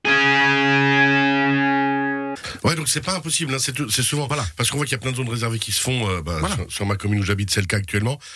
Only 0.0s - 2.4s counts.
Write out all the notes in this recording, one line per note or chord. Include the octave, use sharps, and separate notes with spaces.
C#4 G#4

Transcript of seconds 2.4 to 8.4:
Ouais, donc c'est pas impossible. Hein. C'est souvent voilà. parce qu'on voit qu'il y a plein de zones réservées qui se font euh, bah, voilà. sur, sur, ma commune où j'habite, c'est le cas actuellement.